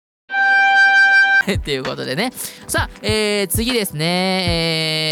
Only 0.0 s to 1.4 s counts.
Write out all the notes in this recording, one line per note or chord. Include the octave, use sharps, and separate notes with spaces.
G5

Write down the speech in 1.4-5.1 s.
ということでね。さあ、えー次ですね。